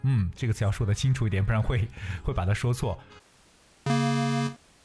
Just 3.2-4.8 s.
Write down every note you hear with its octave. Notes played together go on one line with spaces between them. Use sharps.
C#3 A#3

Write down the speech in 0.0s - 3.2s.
嗯，这个词要说的清楚一点，不然会会把它说错。